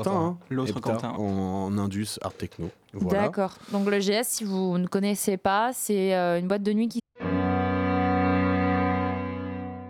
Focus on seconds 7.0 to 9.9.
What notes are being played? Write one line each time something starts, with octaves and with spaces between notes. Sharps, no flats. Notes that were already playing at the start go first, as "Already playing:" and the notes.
F#2 B3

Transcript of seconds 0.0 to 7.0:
Quentin. hein. L'autre putain, Quentin. En, en Indus, Art Techno. Voilà. D'accord. Donc le GS, si vous ne connaissez pas, c'est euh, une boîte de nuit qui